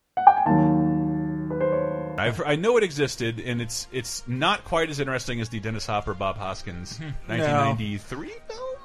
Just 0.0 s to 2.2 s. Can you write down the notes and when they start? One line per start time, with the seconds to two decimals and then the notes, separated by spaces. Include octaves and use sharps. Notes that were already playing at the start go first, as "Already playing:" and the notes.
0.17 F#5
0.27 G5
0.36 G#5
0.46 D#2 D#3 F#3 A5
1.50 B4
1.61 C5
1.72 C#5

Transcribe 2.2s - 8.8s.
I've, I know it existed, and it's it's not quite as interesting as the Dennis Hopper, Bob Hoskins 1993 film.